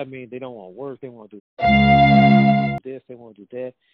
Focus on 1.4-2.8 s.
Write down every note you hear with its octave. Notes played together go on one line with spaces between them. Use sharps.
C#2 F5